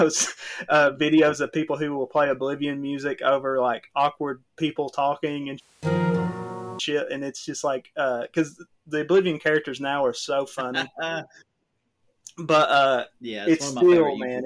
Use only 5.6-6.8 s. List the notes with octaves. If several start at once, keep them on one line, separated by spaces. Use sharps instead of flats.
D#3 F3 G#4 A#4
A#2 F#3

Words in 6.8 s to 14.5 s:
shit. And it's just like, because uh, the Oblivion characters now are so funny. but uh, yeah, it's, it's still man.